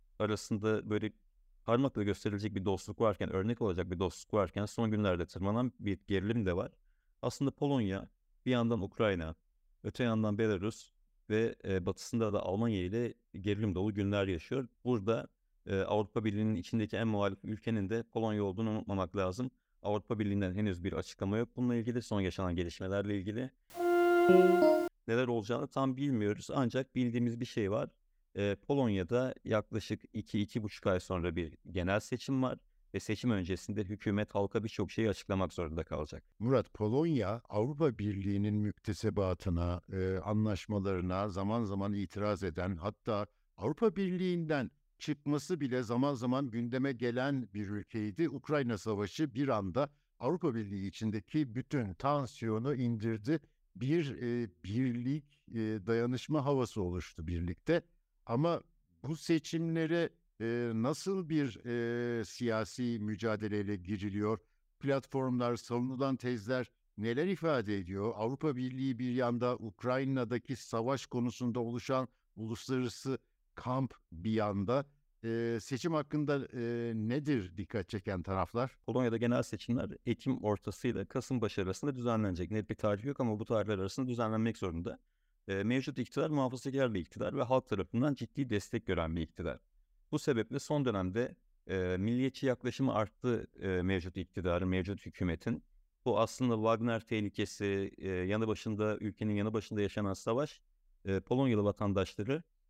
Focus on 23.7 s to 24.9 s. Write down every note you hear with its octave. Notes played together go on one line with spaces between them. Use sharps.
F4
F#3
D#4